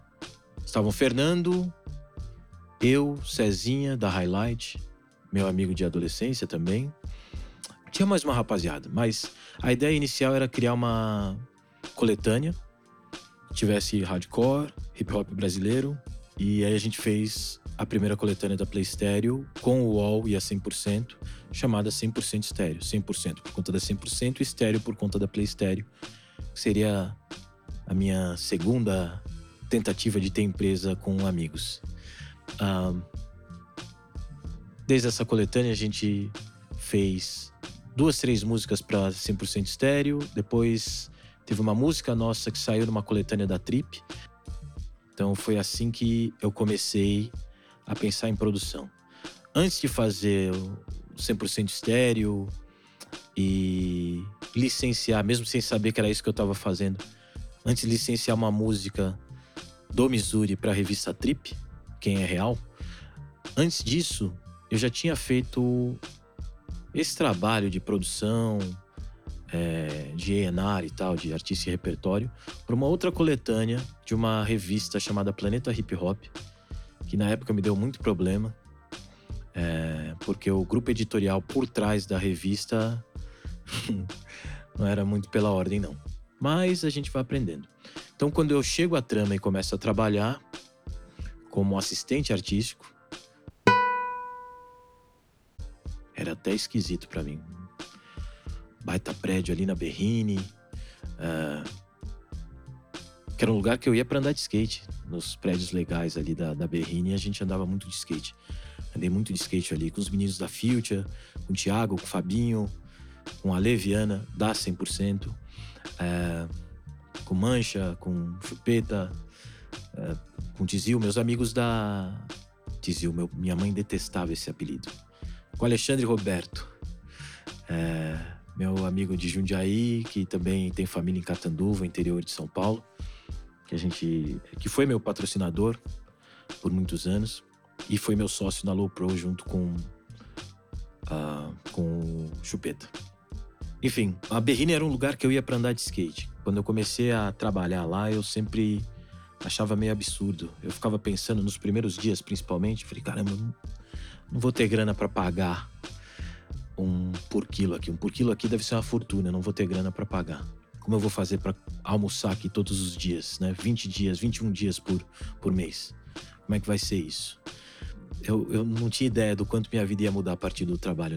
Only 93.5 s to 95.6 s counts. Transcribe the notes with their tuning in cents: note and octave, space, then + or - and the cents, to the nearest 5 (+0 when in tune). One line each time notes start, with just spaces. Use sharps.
B4 +0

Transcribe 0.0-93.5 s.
estavam Fernando, eu, Cezinha, da Highlight, meu amigo de adolescência também, tinha mais uma rapaziada, mas a ideia inicial era criar uma coletânea que tivesse hardcore, hip hop brasileiro, e aí a gente fez a primeira coletânea da Play Stereo com o UOL e a 100%, chamada 100% Estéreo. 100% por conta da 100% e estéreo por conta da Play Stereo. Seria a minha segunda tentativa de ter empresa com amigos. Ah, desde essa coletânea a gente fez duas, três músicas para 100% estéreo. Depois teve uma música nossa que saiu numa coletânea da Trip. Então foi assim que eu comecei a pensar em produção. Antes de fazer o 100% estéreo, e licenciar, mesmo sem saber que era isso que eu estava fazendo, antes de licenciar uma música do Missouri para a revista Trip, Quem é Real. Antes disso, eu já tinha feito esse trabalho de produção, é, de ENAR e tal, de artista e repertório, para uma outra coletânea de uma revista chamada Planeta Hip Hop, que na época me deu muito problema, é, porque o grupo editorial por trás da revista não era muito pela ordem, não. Mas a gente vai aprendendo. Então, quando eu chego à trama e começo a trabalhar como assistente artístico,